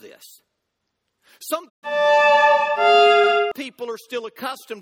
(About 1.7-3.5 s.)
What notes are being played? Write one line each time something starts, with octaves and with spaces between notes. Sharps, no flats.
D5 A5
G#4 F5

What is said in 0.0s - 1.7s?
this. Some